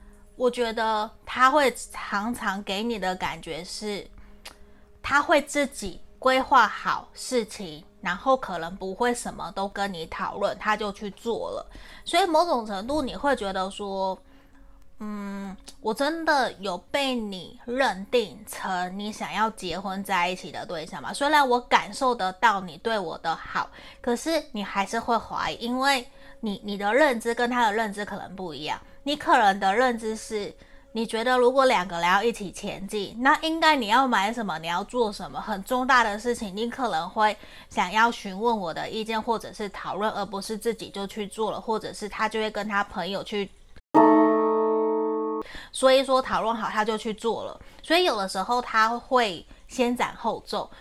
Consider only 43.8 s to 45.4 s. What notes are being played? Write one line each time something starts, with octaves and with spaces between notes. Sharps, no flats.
A3 D#4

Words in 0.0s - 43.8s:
我觉得他会常常给你的感觉是，他会自己规划好事情，然后可能不会什么都跟你讨论，他就去做了。所以某种程度你会觉得说，嗯，我真的有被你认定成你想要结婚在一起的对象吗？虽然我感受得到你对我的好，可是你还是会怀疑，因为你你的认知跟他的认知可能不一样。你可能的认知是，你觉得如果两个人要一起前进，那应该你要买什么，你要做什么，很重大的事情，你可能会想要询问我的意见，或者是讨论，而不是自己就去做了，或者是他就会跟他朋友去